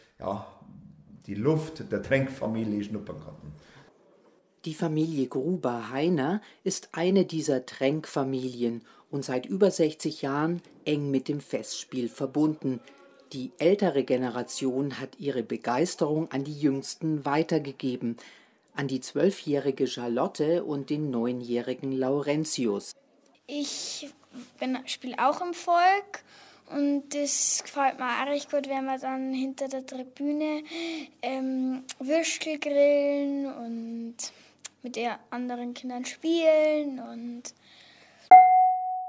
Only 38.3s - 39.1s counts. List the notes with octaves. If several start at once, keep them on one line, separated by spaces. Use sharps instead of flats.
F#5